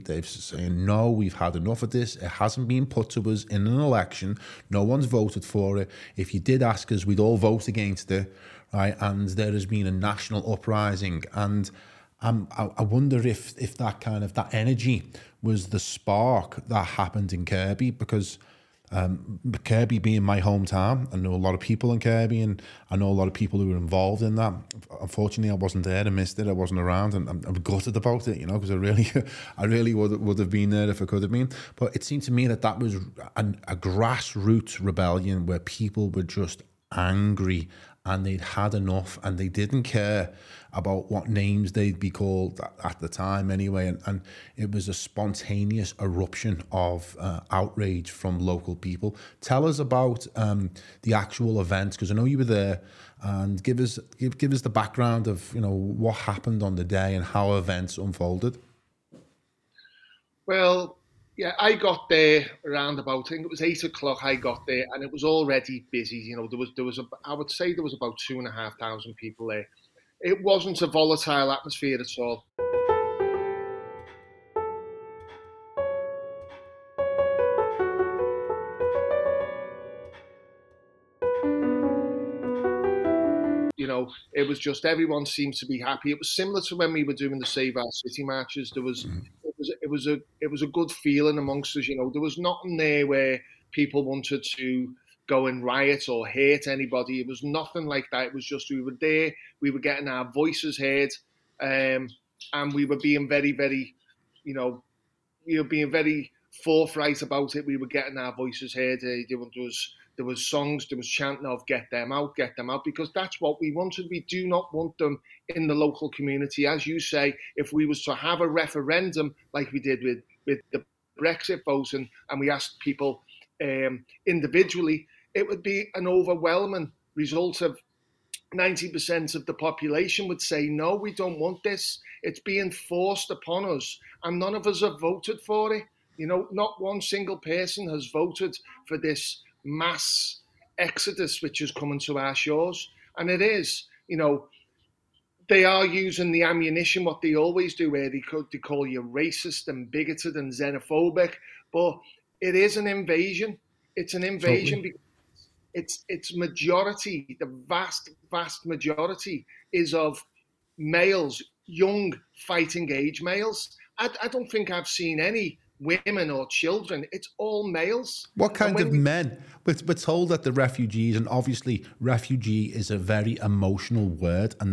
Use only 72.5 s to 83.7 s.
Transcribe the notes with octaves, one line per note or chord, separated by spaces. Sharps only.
B4
B4
A4
G4
G4
A4
C#5
C#5
C#5
B4
A4
F#4
F#4
B4
A4
B4
C#5
D5
C#5
C#5
B4
D4
B3
C#4
B3
F#4
G4
E4
D4
D4